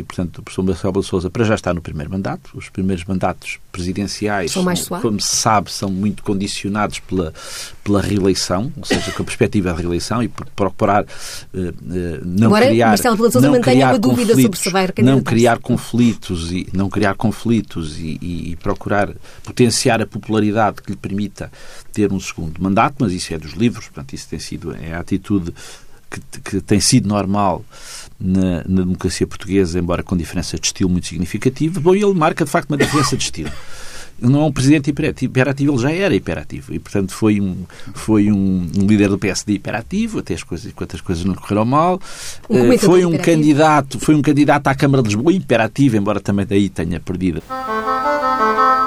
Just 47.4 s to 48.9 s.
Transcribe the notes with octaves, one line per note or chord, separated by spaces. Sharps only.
C4
A3
C4
D4
C4
A3
C4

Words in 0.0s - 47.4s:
E, portanto, o professor Marcelo Souza, para já está no primeiro mandato. Os primeiros mandatos presidenciais, são mais como se sabe, são muito condicionados pela, pela reeleição, ou seja, com a perspectiva da reeleição e por procurar uh, uh, não Agora, criar... Marcelo Souza não criar uma dúvida sobre se vai Não criar conflitos e, não criar conflitos e, e, e procurar potenciar a popularidade que lhe permita ter um segundo mandato, mas isso é dos livros, portanto, isso tem sido é a atitude que, que tem sido normal na, na, democracia portuguesa, embora com diferença de estilo muito significativa. Bom, ele marca de facto uma diferença de estilo. Ele não é um presidente hiperativo, ele já era hiperativo e, portanto, foi um, foi um, um líder do PSD hiperativo, até as coisas, enquanto as coisas não correram mal. Uh, foi um candidato, foi um candidato à Câmara de Lisboa hiperativo, embora também daí tenha perdido